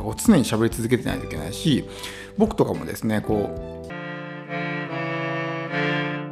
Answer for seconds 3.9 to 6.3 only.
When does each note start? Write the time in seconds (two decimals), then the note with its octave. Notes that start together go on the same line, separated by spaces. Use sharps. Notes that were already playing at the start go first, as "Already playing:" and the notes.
Already playing: D3 F3
4.47 D3 F3
4.89 C#3 E3
5.70 D3 F3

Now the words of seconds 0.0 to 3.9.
こう常に喋り続けてないといけないし僕とかもですねこ